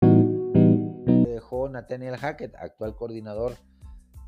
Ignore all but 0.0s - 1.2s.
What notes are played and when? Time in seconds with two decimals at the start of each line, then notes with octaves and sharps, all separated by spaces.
0.02 A2 E3 G3 B3 D#4 F#4
0.55 A2 E3 G3 B3 D#4
1.07 B2 F#3 B3 D#4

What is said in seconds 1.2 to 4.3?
dejó Nathaniel Hackett, actual coordinador